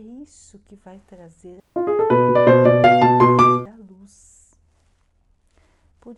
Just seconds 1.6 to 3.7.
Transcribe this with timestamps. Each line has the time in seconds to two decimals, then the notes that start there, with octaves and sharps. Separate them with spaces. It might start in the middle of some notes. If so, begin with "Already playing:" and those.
1.76 F4
1.87 G#4
1.99 A4
2.10 B2 B4
2.29 B2
2.35 D5
2.47 B2 C5
2.65 B2 D5
2.84 B2 F5
3.02 B2 A5
3.20 B2 C6
3.39 B2 D6